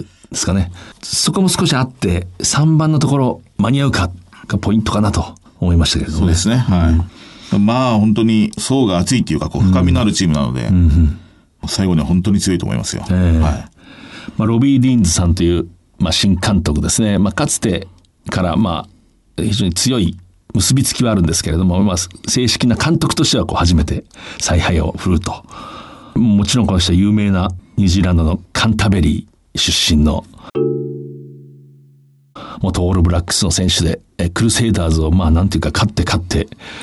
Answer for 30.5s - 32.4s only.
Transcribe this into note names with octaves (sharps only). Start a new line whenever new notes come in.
C#3 A3 D4 F4 F#4 A4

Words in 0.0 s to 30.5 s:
んですかね。そこも少しあって、3番のところ間に合うか がポイントかなと思いましたけれどもね。そうですね。はい。まあ、本当に層が厚いっていうか、こう、深みのあるチームなので、最後には本当に強いと思いますよ。ええはい。まあ、ロビー・ディーンズさんという、まあ、新監督ですね。まあ、かつてから、まあ、非常に強い結びつきはあるんですけれども、まあ、正式な監督としてはこう初めて采配を振ると。もちろんこの人は有名なニュージーランドのカンタベリー出身の